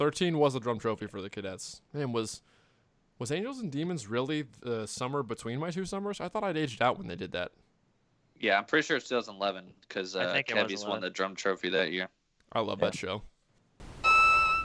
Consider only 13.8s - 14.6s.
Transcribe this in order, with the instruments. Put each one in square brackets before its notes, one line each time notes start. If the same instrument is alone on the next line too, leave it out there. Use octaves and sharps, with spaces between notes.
[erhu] E6